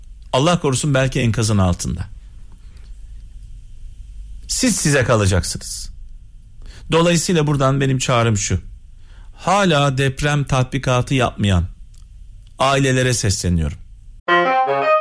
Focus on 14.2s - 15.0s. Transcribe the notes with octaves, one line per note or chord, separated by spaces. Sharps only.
F3
C4
C#3
D#5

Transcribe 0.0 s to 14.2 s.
Allah korusun belki enkazın altında. Siz size kalacaksınız. Dolayısıyla buradan benim çağrım şu. Hala deprem tatbikatı yapmayan ailelere sesleniyorum.